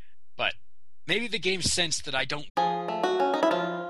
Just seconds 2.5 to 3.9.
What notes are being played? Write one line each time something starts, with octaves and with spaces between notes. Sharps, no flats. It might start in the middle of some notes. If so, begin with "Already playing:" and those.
F3 G#4
A3
F#4
C#4
D#4
E4
F3 F4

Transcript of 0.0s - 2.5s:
But maybe the game sensed that I don't